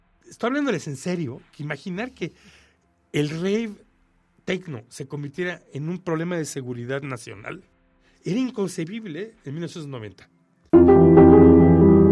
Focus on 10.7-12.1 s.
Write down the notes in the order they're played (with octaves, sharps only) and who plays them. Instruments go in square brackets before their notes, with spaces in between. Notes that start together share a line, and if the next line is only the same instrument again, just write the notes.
[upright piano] F2 F4
G4
E3
F2 G4
G#4
F2
E3
G3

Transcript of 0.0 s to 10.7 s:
Estoy hablándoles en serio, que imaginar que el rave tecno se convirtiera en un problema de seguridad nacional era inconcebible en 1990.